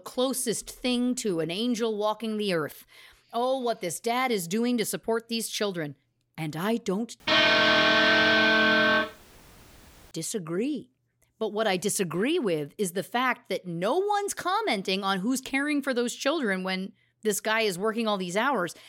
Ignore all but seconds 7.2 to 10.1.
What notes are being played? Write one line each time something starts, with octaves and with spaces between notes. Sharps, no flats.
A3 D#4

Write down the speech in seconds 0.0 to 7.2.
closest thing to an angel walking the earth. Oh, what this dad is doing to support these children. And I don't